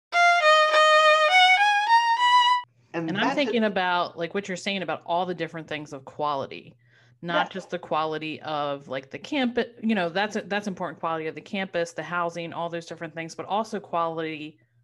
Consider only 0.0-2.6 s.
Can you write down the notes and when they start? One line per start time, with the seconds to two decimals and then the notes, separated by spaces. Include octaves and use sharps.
0.13 F5
0.42 D#5
0.71 D#5
1.30 F#5
1.59 G#5
1.89 A#5
2.18 B5